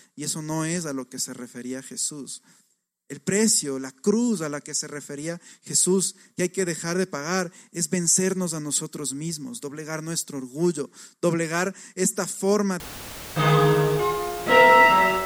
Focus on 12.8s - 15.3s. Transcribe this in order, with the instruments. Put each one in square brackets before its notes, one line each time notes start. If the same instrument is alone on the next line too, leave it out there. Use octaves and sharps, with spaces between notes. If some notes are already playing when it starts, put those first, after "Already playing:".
[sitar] D3 D#3 G#3
F4
[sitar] B3 A#4 [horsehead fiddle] E5 A#5
[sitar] F#3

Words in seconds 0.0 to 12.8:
Y eso no es a lo que se refería Jesús. El precio, la cruz a la que se refería Jesús, que hay que dejar de pagar, es vencernos a nosotros mismos, doblegar nuestro orgullo, doblegar esta forma